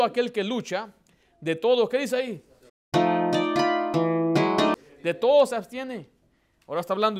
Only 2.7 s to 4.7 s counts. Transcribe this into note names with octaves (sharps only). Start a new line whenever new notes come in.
F3 A3 D#4
D#4 D5
F4 B5
E3
F#3 G#3 E4
A3 D4 D#4 D#5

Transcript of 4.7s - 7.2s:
De todo se abstiene. Ahora está hablando